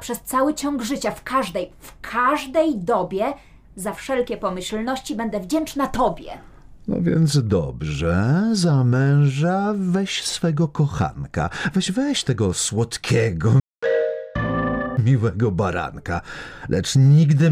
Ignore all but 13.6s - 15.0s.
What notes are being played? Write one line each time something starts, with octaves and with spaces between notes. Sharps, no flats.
A#4 C5 D#5
A1 C3 B3 D5